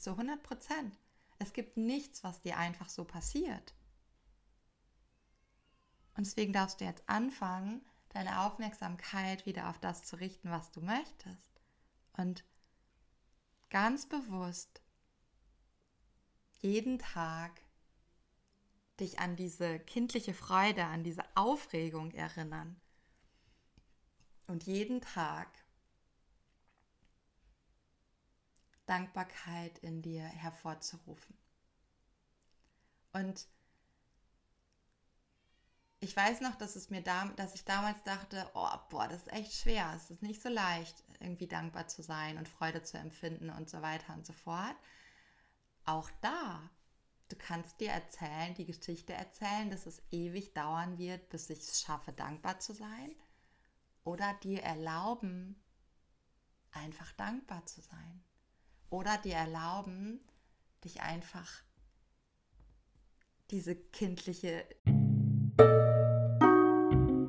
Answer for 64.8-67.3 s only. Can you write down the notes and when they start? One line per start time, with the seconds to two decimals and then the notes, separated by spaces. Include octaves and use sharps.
64.87 A2 C#3 G#3
65.59 A#2 A4 D5 D#5
66.41 D#4 F#4
66.91 F#1 C2 C3
67.08 C4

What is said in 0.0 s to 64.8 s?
zu 100 Prozent. Es gibt nichts, was dir einfach so passiert. Und deswegen darfst du jetzt anfangen, deine Aufmerksamkeit wieder auf das zu richten, was du möchtest. Und ganz bewusst jeden Tag dich an diese kindliche Freude, an diese Aufregung erinnern. Und jeden Tag Dankbarkeit in dir hervorzurufen. Und ich weiß noch, dass es mir da, dass ich damals dachte, oh, boah, das ist echt schwer. Es ist nicht so leicht, irgendwie dankbar zu sein und Freude zu empfinden und so weiter und so fort. Auch da, du kannst dir erzählen, die Geschichte erzählen, dass es ewig dauern wird, bis ich es schaffe, dankbar zu sein. Oder dir erlauben, einfach dankbar zu sein. Oder dir erlauben, dich einfach diese kindliche,